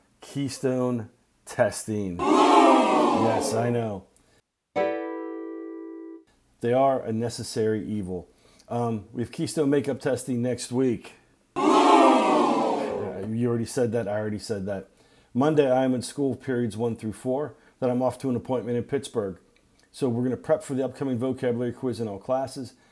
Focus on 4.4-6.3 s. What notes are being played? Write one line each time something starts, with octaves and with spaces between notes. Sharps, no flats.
E4 G4 A4 B4 D5 F#5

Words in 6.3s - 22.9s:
They are a necessary evil. Um, we have Keystone makeup testing next week. You already said that. I already said that. Monday, I am in school periods one through four. Then I'm off to an appointment in Pittsburgh. So we're going to prep for the upcoming vocabulary quiz in all classes.